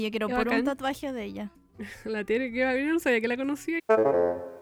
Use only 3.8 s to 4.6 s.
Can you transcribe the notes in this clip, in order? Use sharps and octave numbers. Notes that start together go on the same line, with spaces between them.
A3
A2
C#3
F2